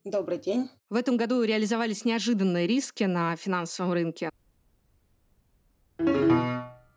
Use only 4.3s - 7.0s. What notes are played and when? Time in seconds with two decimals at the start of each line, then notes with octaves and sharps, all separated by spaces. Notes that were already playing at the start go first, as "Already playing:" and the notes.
5.99 E3
6.07 C#4
6.14 C#3
6.22 E3
6.30 B2